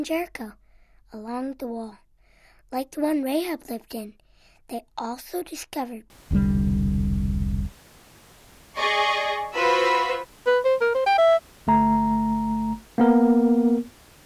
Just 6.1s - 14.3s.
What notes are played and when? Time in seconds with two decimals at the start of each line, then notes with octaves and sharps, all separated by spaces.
6.31 E1 C2 D3 G3
8.76 G#4 D5 D#5 C#6
9.53 F4 F#4 B4 C5 B5 E6
10.47 B4
10.65 C5
10.81 A#4
10.95 C5
11.06 G5
11.18 E5
11.67 G1 A3 A#5
12.98 A#3 B3 A#4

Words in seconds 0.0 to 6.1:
Jericho along the wall, like the one Rahab lived in. They also discovered